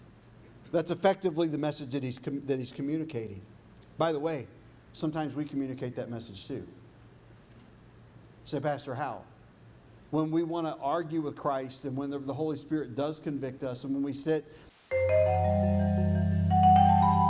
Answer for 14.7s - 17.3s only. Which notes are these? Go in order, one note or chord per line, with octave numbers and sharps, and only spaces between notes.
F#2 C5
E3 D#5
F#2 F#5
G3
F#2
E3
F#2
E3
F#2
G3 F#5
F#2 F#5
G5
E3 A5
G2 B5